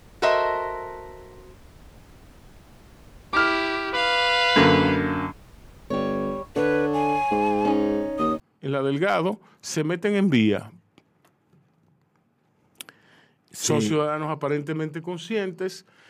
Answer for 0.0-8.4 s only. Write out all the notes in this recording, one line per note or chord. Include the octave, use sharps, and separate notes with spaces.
F#4 A4 A#4 C5 D#5 E5
E4 G4 D6 F6
B4 F5
F#2 D3 A#3
G1 G3 C#5
D3 B4 C#5
G#5
G#2
C#4 D#4
D#2 D#6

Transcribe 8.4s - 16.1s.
en la Delgado, se meten en vía. Son Sí. ciudadanos aparentemente conscientes,